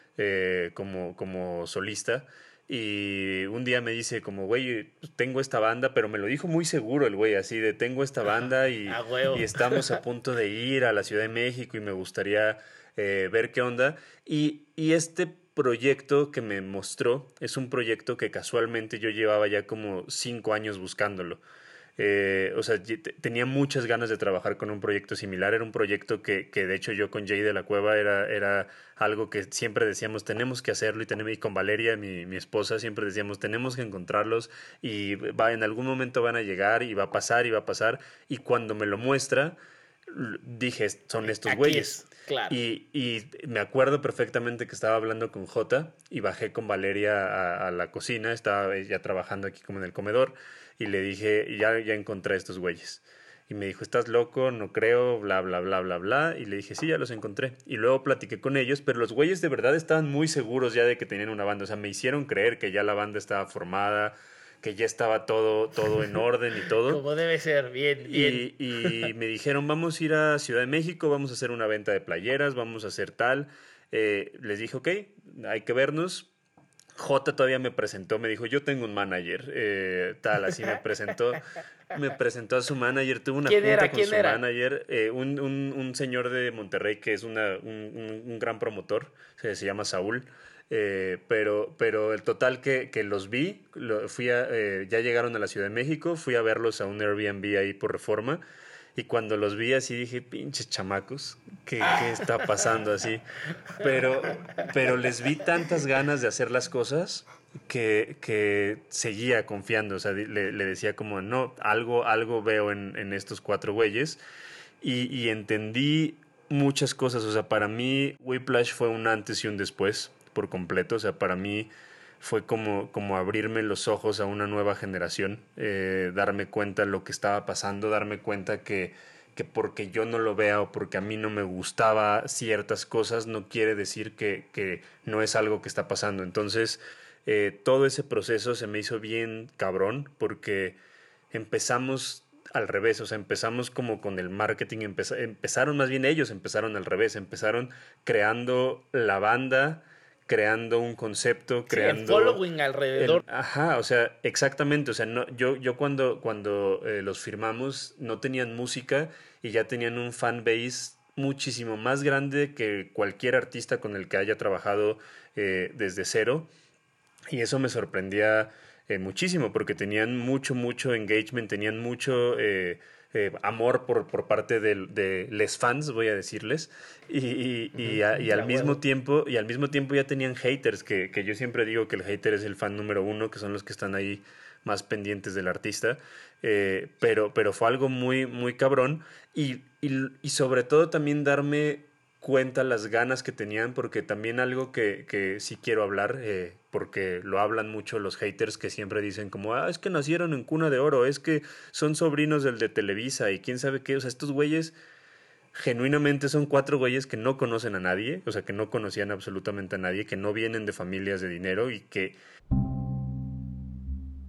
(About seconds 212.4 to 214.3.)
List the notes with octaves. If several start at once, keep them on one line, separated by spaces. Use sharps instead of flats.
C#2 C3 G3 C4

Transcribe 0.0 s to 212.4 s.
eh, como, como solista. Y un día me dice como, güey, tengo esta banda, pero me lo dijo muy seguro el güey, así de, tengo esta banda y, a huevo. y estamos a punto de ir a la Ciudad de México y me gustaría eh, ver qué onda. Y, y este proyecto que me mostró es un proyecto que casualmente yo llevaba ya como cinco años buscándolo. Eh, o sea, tenía muchas ganas de trabajar con un proyecto similar. Era un proyecto que, que de hecho yo con Jay de la Cueva era, era algo que siempre decíamos, tenemos que hacerlo y, tenemos, y con Valeria, mi, mi esposa, siempre decíamos, tenemos que encontrarlos y va, en algún momento van a llegar y va a pasar y va a pasar. Y cuando me lo muestra, dije, son estos Aquí güeyes. es, claro. Y, y me acuerdo perfectamente que estaba hablando con Jota y bajé con Valeria a, a la cocina, estaba ya trabajando aquí como en el comedor y le dije, ya, ya encontré a estos güeyes. Y me dijo, ¿estás loco? No creo, bla, bla, bla, bla, bla. Y le dije, sí, ya los encontré. Y luego platiqué con ellos, pero los güeyes de verdad estaban muy seguros ya de que tenían una banda. O sea, me hicieron creer que ya la banda estaba formada, que ya estaba todo, todo en orden y todo. Como debe ser. Bien, bien. Y, y me dijeron, vamos a ir a Ciudad de México, vamos a hacer una venta de playeras, vamos a hacer tal. Eh, les dije, ok, hay que vernos. J todavía me presentó, me dijo, yo tengo un manager, eh, tal, así me presentó, me presentó a su manager, tuvo una ¿Quién junta era? con ¿Quién su era? manager, eh, un, un- un señor de Monterrey que es una, un, un- un gran promotor, se, se llama Saúl, eh, pero, pero el total que, que los vi, lo- fui a, eh, ya llegaron a la Ciudad de México, fui a verlos a un Airbnb ahí por reforma. Y cuando los vi así dije, pinches chamacos, ¿qué, qué está pasando así? Pero, pero les vi tantas ganas de hacer las cosas que, que seguía confiando. O sea, le, le decía como, no, algo, algo veo en, en estos cuatro güeyes. Y, y entendí muchas cosas. O sea, para mí Whiplash fue un antes y un después por completo. O sea, para mí fue como, como abrirme los ojos a una nueva generación, eh, darme cuenta de lo que estaba pasando, darme cuenta que, que porque yo no lo vea o porque a mí no me gustaba ciertas cosas, no quiere decir que, que no es algo que está pasando. Entonces, eh, todo ese proceso se me hizo bien cabrón porque empezamos al revés, o sea, empezamos como con el marketing, empeza- empezaron más bien ellos, empezaron al revés, empezaron creando la banda, creando un concepto, Sí, creando... el following alrededor. el- ajá, o sea, exactamente, o sea, no, yo, yo cuando, cuando eh, los firmamos no tenían música y ya tenían un fan base muchísimo más grande que cualquier artista con el que haya trabajado eh, desde cero. Y eso me sorprendía eh, muchísimo porque tenían mucho, mucho engagement, tenían mucho eh, eh, amor por, por parte del- de, les fans, voy a decirles. Y, y- y a- y al mismo tiempo, y al mismo tiempo ya tenían haters, que, que yo siempre digo que el hater es el fan número uno, que son los que están ahí más pendientes del artista. Eh, pero, pero fue algo muy, muy cabrón. Y, y- y sobre todo también darme cuenta las ganas que tenían, porque también algo que, que sí quiero hablar, eh, porque lo hablan mucho los haters que siempre dicen como, ah, es que nacieron en cuna de oro, es que son sobrinos del de Televisa y quién sabe qué, o sea, estos güeyes genuinamente son cuatro güeyes que no conocen a nadie, o sea, que no conocían absolutamente a nadie, que no vienen de familias de dinero y que,